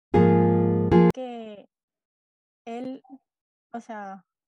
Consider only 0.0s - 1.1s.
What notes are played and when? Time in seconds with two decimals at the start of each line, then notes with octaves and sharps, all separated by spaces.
0.14 G#2 F3 A#3 F4 G#4
0.91 F3 A#3 F4 G#4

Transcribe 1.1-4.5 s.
que él, o sea,